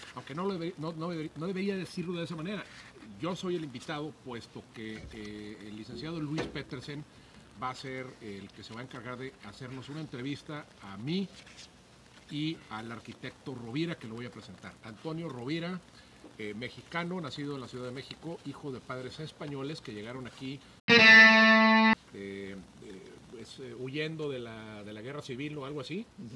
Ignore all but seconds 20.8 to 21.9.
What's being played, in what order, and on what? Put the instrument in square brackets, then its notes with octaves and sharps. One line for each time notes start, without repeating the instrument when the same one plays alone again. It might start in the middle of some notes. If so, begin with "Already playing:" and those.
[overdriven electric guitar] A#3
A3